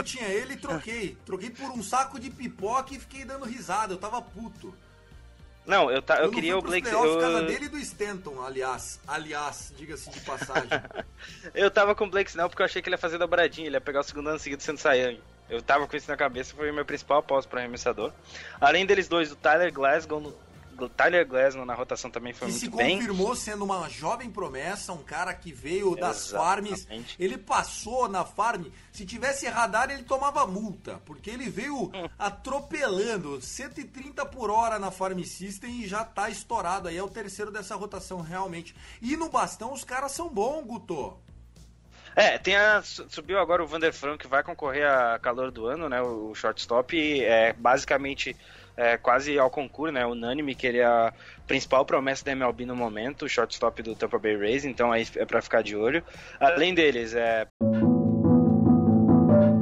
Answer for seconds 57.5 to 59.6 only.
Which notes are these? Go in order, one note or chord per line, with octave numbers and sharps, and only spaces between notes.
A2 C#5
E3 B3
A2
E3 B3
A2
E3 B3
A2
E3 B3
A2 D5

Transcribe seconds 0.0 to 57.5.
tinha ele e troquei. troquei por um saco de pipoca e fiquei dando risada. Eu tava puto. Não, eu, ta, eu, eu queria o Blake Snell. Eu... casa dele e do Stanton, aliás. Aliás, diga-se de passagem. eu tava com o Blake Snell porque eu achei que ele ia fazer dobradinha. Ele ia pegar o segundo ano seguido sendo Young. Eu tava com isso na cabeça, foi o meu principal aposto para arremessador. Além deles dois, o Tyler Glasgow, Tyler Glasnow na rotação também foi que muito bem. se confirmou sendo uma jovem promessa, um cara que veio das Exatamente. farms. Ele passou na farm. Se tivesse radar, ele tomava multa, porque ele veio hum. atropelando 130 por hora na farm system e já tá estourado. Aí é o terceiro dessa rotação realmente. E no bastão os caras são bons, Guto. É, tem a, subiu agora o Vander Frank que vai concorrer a calor do ano, né? O, shortstop é basicamente é, quase ao concurso, né? Unânime que ele é a principal promessa da MLB no momento, o shortstop do Tampa Bay Rays, então aí é para ficar de olho. Além deles, é